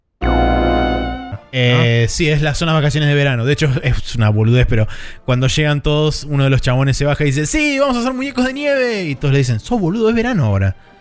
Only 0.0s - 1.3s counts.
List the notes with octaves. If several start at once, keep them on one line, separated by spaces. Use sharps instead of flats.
A#1 G#2 B2 C4 F4 F#5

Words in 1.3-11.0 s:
¿no? Eh, Sí, es las zonas vacaciones de verano. De hecho, es una boludez, pero cuando llegan todos, uno de los chabones se baja y dice, sí, vamos a hacer muñecos de nieve. Y todos le dicen, sos boludo, es verano ahora.